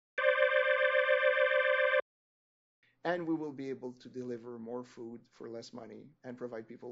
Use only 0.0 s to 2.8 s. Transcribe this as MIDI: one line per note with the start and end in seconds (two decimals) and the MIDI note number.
0.18 2.00 72
0.18 2.00 74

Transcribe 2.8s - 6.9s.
and we will be able to deliver more food for less money and provide people